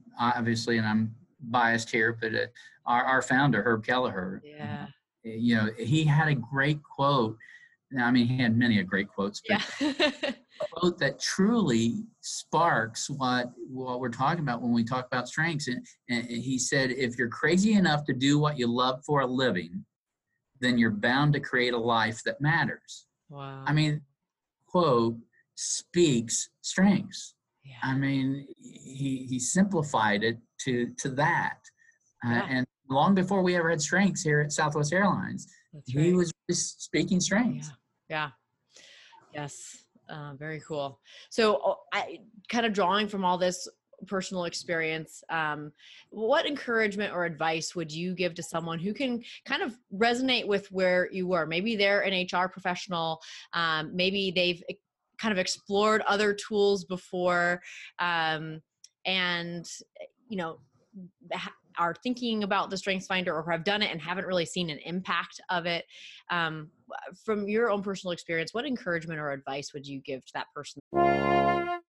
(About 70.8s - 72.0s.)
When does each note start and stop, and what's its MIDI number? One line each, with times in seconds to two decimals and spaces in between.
70.94 71.62 37
70.94 71.74 65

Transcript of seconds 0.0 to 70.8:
obviously and i'm biased here but uh, our, our founder herb kelleher yeah you know he had a great quote I mean, he had many a great quotes, but yeah. quote that truly sparks what what we're talking about when we talk about strengths. And, and he said, if you're crazy enough to do what you love for a living, then you're bound to create a life that matters. Wow. I mean, quote speaks strengths. Yeah. I mean, he he simplified it to to that, uh, yeah. uh, and long before we ever had strengths here at Southwest Airlines, That's he right. was speaking strengths. Yeah. yeah. Yes. Uh, very cool. So, oh, I kind of drawing from all this personal experience, um, what encouragement or advice would you give to someone who can kind of resonate with where you were? Maybe they're an HR professional, um, maybe they've kind of explored other tools before, um, and you know are thinking about the strengths finder or have done it and haven't really seen an impact of it um, from your own personal experience what encouragement or advice would you give to that person